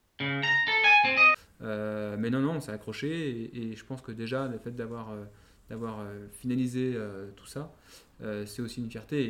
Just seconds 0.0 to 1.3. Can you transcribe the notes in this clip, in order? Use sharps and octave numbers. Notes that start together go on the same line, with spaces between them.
C#3
A#5
A4
G#5
C4
D#5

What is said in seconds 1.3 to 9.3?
Euh, mais non, non, on s'est accroché et, et je pense que déjà, le fait d'avoir euh, d'avoir euh, finalisé euh, tout ça, euh, c'est aussi une fierté.